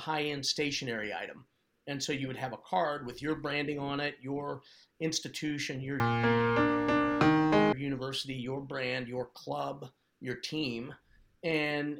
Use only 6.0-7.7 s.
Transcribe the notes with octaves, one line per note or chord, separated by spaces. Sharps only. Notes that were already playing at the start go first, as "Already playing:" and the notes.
Already playing: A#2
A#3
D4
D4
D#3
G#3